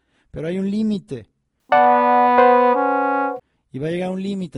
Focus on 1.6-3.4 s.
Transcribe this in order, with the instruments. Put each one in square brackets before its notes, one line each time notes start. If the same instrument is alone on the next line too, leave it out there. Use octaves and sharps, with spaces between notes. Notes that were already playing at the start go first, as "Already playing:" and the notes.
[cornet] B3 [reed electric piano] D5 F#5 A5
[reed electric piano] B4 C5 F#5
[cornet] C#4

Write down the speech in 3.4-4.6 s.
y va a llegar un límite.